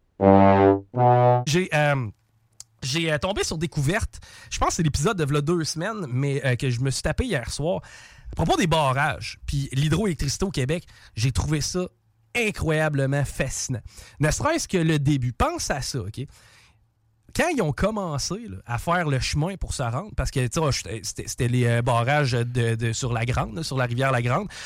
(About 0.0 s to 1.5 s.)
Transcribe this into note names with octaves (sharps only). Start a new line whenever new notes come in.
G2
B2